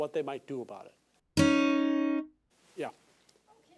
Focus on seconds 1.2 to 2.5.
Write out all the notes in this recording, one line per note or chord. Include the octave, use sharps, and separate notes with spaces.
C#4 D#4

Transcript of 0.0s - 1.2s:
what they might do about it.